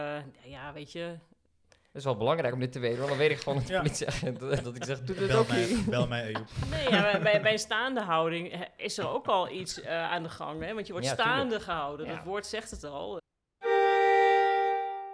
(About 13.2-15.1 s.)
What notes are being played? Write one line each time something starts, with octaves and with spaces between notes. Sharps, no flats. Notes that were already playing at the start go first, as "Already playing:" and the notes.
G4 A#4